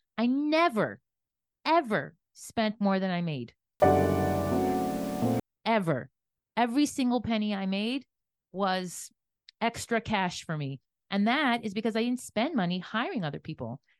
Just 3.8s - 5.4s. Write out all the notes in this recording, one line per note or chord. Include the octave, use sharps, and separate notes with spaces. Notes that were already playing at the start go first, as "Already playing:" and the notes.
F#1 F#2 D3 G3 D5 F#5
F#2 F#3 A3 C4
A#2 A3 C4